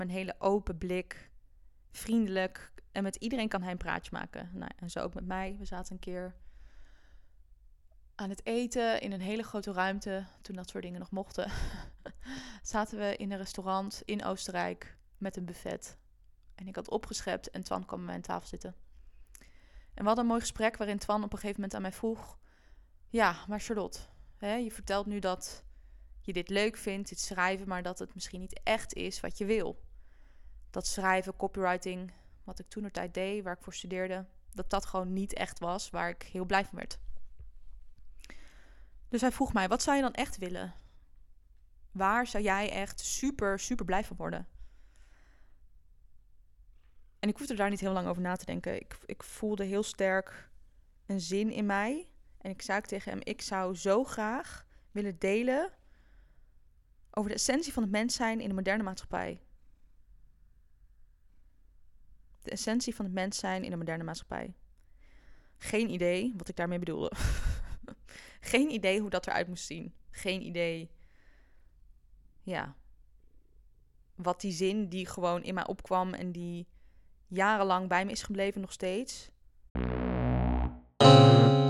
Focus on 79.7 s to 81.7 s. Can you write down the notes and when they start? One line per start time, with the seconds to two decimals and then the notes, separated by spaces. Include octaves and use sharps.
79.75 B1
81.01 A#2 C#3 C4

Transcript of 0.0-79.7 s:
Een hele open blik, vriendelijk. En met iedereen kan hij een praatje maken. Nou, en zo ook met mij. We zaten een keer aan het eten in een hele grote ruimte. Toen dat soort dingen nog mochten. zaten we in een restaurant in Oostenrijk met een buffet. En ik had opgeschept en Twan kwam bij mij tafel zitten. En we hadden een mooi gesprek waarin Twan op een gegeven moment aan mij vroeg... Ja, maar Charlotte, hè, je vertelt nu dat je dit leuk vindt, dit schrijven... maar dat het misschien niet echt is wat je wil. Dat schrijven, copywriting, wat ik toen tijd deed, waar ik voor studeerde... dat dat gewoon niet echt was waar ik heel blij van werd. Dus hij vroeg mij, wat zou je dan echt willen? Waar zou jij echt super, super blij van worden? En ik hoefde daar niet heel lang over na te denken. Ik, ik voelde heel sterk een zin in mij. En ik zei tegen hem: Ik zou zo graag willen delen over de essentie van het mens zijn in de moderne maatschappij. De essentie van het mens zijn in de moderne maatschappij. Geen idee wat ik daarmee bedoelde. Geen idee hoe dat eruit moest zien. Geen idee. Ja. Wat die zin die gewoon in mij opkwam en die jarenlang bij me is gebleven nog steeds.